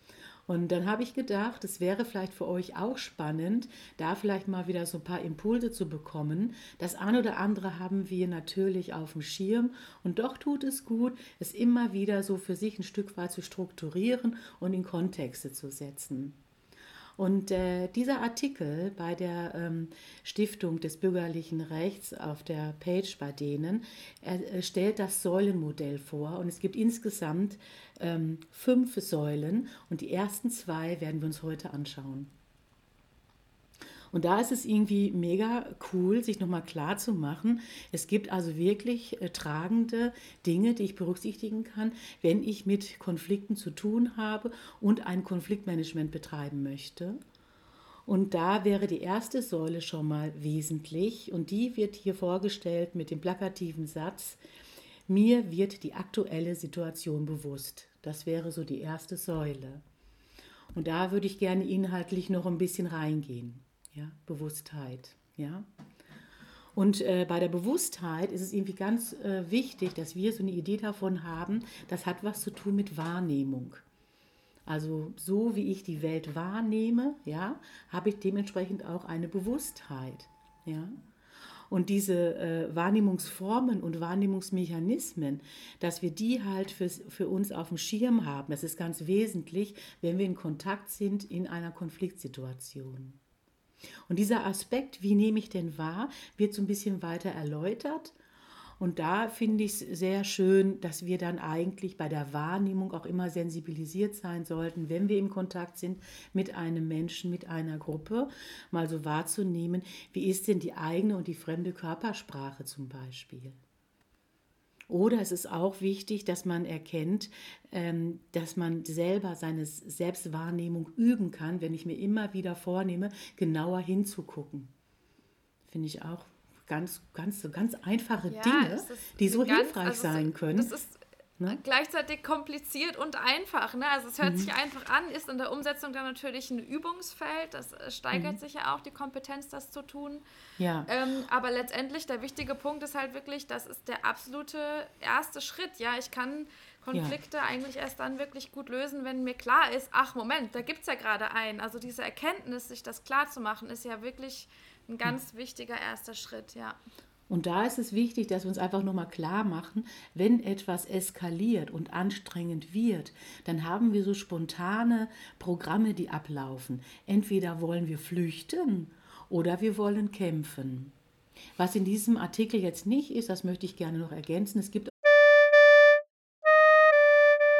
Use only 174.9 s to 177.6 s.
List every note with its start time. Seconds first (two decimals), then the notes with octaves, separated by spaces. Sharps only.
175.05 D5
175.52 D5
176.45 D#5
176.92 D5
177.40 D5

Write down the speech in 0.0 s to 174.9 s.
Und dann habe ich gedacht, es wäre vielleicht für euch auch spannend, da vielleicht mal wieder so ein paar Impulse zu bekommen. Das eine oder andere haben wir natürlich auf dem Schirm und doch tut es gut, es immer wieder so für sich ein Stück weit zu strukturieren und in Kontexte zu setzen. Und äh, dieser Artikel bei der ähm, Stiftung des bürgerlichen Rechts auf der Page bei denen er, stellt das Säulenmodell vor. Und es gibt insgesamt ähm, fünf Säulen und die ersten zwei werden wir uns heute anschauen. Und da ist es irgendwie mega cool, sich nochmal klar zu machen, es gibt also wirklich äh, tragende Dinge, die ich berücksichtigen kann, wenn ich mit Konflikten zu tun habe und ein Konfliktmanagement betreiben möchte. Und da wäre die erste Säule schon mal wesentlich und die wird hier vorgestellt mit dem plakativen Satz, mir wird die aktuelle Situation bewusst. Das wäre so die erste Säule. Und da würde ich gerne inhaltlich noch ein bisschen reingehen ja, Bewusstheit, ja. Und äh, bei der Bewusstheit ist es irgendwie ganz äh, wichtig, dass wir so eine Idee davon haben, das hat was zu tun mit Wahrnehmung. Also so wie ich die Welt wahrnehme, ja, habe ich dementsprechend auch eine Bewusstheit, ja. Und diese äh, Wahrnehmungsformen und Wahrnehmungsmechanismen, dass wir die halt für, für uns auf dem Schirm haben, das ist ganz wesentlich, wenn wir in Kontakt sind in einer Konfliktsituation. Und dieser Aspekt, wie nehme ich denn wahr, wird so ein bisschen weiter erläutert. Und da finde ich es sehr schön, dass wir dann eigentlich bei der Wahrnehmung auch immer sensibilisiert sein sollten, wenn wir im Kontakt sind mit einem Menschen, mit einer Gruppe, mal so wahrzunehmen, wie ist denn die eigene und die fremde Körpersprache zum Beispiel. Oder es ist auch wichtig, dass man erkennt, ähm, dass man selber seine Selbstwahrnehmung üben kann, wenn ich mir immer wieder vornehme, genauer hinzugucken. Finde ich auch ganz, ganz, ganz einfache ja, Dinge, die so ganz, hilfreich also sein können. Das ist Ne? Gleichzeitig kompliziert und einfach. Ne? Also es hört mhm. sich einfach an, ist in der Umsetzung dann natürlich ein Übungsfeld. Das äh, steigert mhm. sich ja auch die Kompetenz, das zu tun. Ja. Ähm, aber letztendlich der wichtige Punkt ist halt wirklich, das ist der absolute erste Schritt. Ja, ich kann Konflikte ja. eigentlich erst dann wirklich gut lösen, wenn mir klar ist, ach Moment, da gibt es ja gerade einen. Also diese Erkenntnis, sich das klar zu machen, ist ja wirklich ein ganz mhm. wichtiger erster Schritt, ja. Und da ist es wichtig, dass wir uns einfach nochmal klar machen, wenn etwas eskaliert und anstrengend wird, dann haben wir so spontane Programme, die ablaufen. Entweder wollen wir flüchten oder wir wollen kämpfen. Was in diesem Artikel jetzt nicht ist, das möchte ich gerne noch ergänzen, es gibt